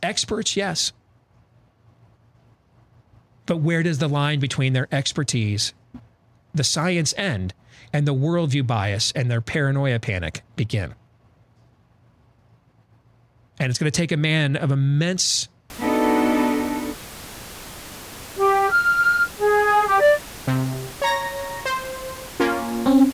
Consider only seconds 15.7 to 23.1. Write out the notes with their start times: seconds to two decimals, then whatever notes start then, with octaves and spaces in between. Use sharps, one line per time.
15.83 B3 D4 D#4 F#4 A4
18.36 G4
18.71 F6
19.38 G#4
19.87 G4
19.99 D5
20.47 C3
21.02 C#5 A#5 A#6
21.65 C5
22.40 A#3 C#4 F4
22.86 C4 C#4